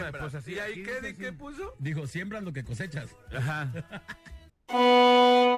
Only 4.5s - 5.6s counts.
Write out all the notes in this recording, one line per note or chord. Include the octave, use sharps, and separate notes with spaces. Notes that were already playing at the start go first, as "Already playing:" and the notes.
B3